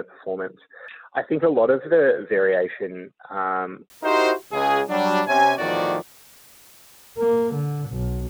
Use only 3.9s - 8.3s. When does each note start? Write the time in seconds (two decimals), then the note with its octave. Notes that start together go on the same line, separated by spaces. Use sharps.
4.03 D#4 E4 F#4 G4 A#4 C5
4.52 C#2 G#4
4.89 F#3 G3 D4
5.27 C3 C#4 G#5
5.58 E2 A2 D#3 F3 F#4 D5
7.18 A#3
7.55 D3
7.90 B1